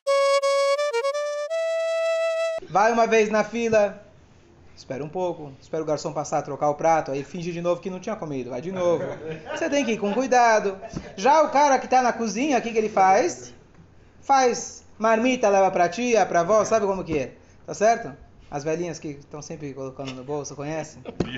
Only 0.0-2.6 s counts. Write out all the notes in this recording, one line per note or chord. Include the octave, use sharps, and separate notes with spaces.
C#5
C#5
D5
A#4
C#5
D5
E5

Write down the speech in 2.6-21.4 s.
Vai uma vez na fila, Espera um pouco, espera o garçom passar, trocar o prato, aí finge de novo que não tinha comido, vai de novo. Você tem que ir com cuidado. Já o cara que está na cozinha, o que, que ele faz? Faz marmita, leva para tia, para avó, sabe como que é? Tá certo? As velhinhas que estão sempre colocando no bolso, conhecem?